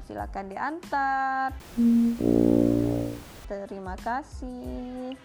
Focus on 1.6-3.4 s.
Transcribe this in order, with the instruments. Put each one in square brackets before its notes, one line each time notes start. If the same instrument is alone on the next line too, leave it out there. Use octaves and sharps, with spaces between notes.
[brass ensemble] A#3
A#1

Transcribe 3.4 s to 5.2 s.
Terima kasih.